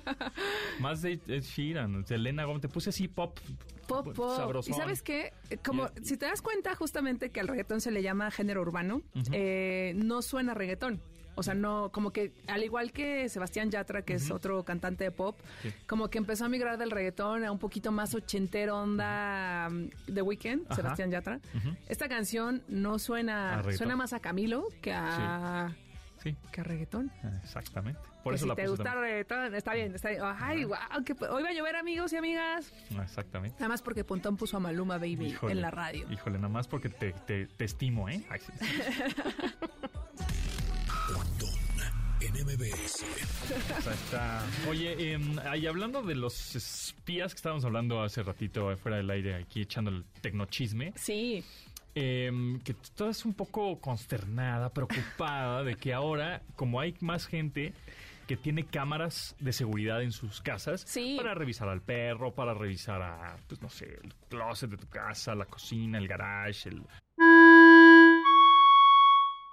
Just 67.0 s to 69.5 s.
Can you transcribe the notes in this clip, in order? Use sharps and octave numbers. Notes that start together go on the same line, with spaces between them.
E4
C#6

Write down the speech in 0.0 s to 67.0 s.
Más de Ed Sheeran, de Elena Gómez. Te puse así pop. Pop, pop. sabrosón. Y sabes qué, como si te das cuenta justamente que al reggaetón se le llama género urbano, eh, no suena reggaetón. O sea, no, como que al igual que Sebastián Yatra, que es otro cantante de pop, Sí. como que empezó a migrar del reggaetón a un poquito más ochentero onda um, The Weeknd, Ajá. Sebastián Yatra. Esta canción no suena, suena más a Camilo que a, Sí, que a reggaetón. exactamente. Por Que eso si la te gusta el reggaetón, está bien, está bien. Ay, wow, que hoy va a llover amigos y amigas. Exactamente. Nada más porque Pontón puso a Maluma Baby Híjole, en la radio. Híjole, nada más porque te, te, te estimo, ¿eh? Ay, sí, sí. Pontón en MBS. O sea, está- Oye, em, ahí hablando de los espías que estábamos hablando hace ratito fuera del aire, aquí echando el tecnochisme, Sí, em, que tú estás un poco consternada, preocupada de que ahora, como hay más gente que tiene cámaras de seguridad en sus casas Sí. para revisar al perro, para revisar a, pues no sé, el closet de tu casa, la cocina, el garage, el